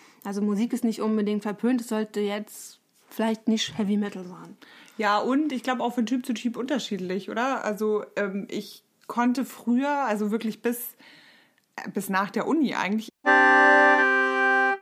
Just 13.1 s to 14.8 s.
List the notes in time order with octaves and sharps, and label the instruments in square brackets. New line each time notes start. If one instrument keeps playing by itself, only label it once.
[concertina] C4 D4 G4 D5
G4 G5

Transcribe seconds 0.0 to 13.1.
Also Musik ist nicht unbedingt verpönt, es sollte jetzt vielleicht nicht Heavy Metal sein. Ja, und ich glaube auch von Typ zu Typ unterschiedlich, oder? Also ähm, ich konnte früher, also wirklich bis bis nach der Uni eigentlich.